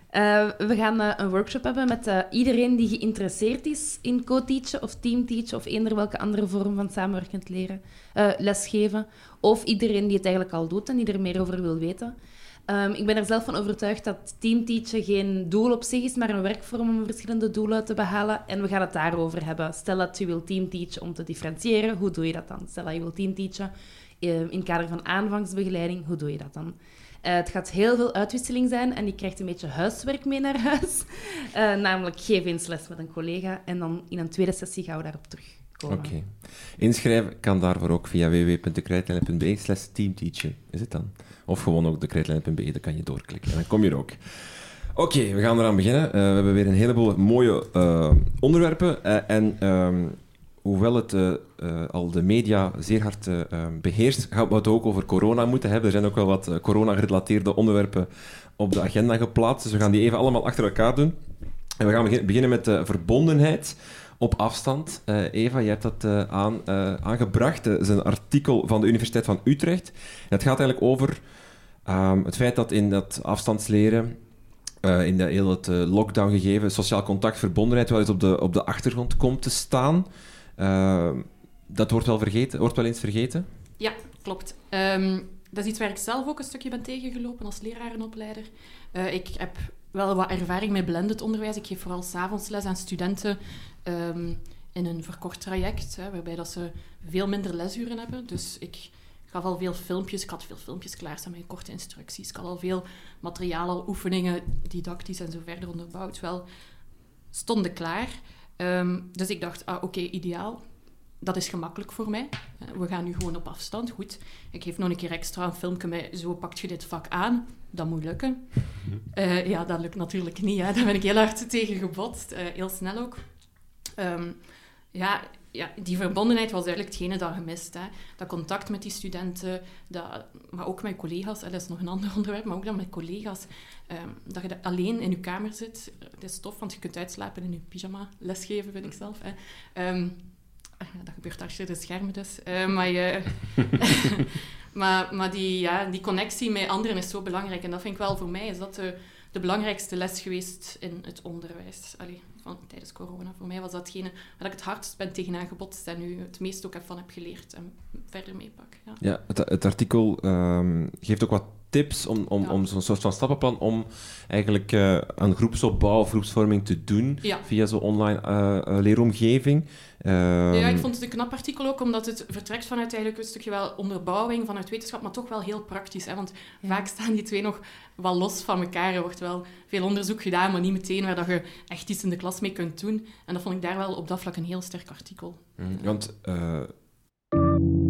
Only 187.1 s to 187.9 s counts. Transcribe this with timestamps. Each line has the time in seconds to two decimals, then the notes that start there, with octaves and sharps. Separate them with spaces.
187.32 F2 C#3 E3 D5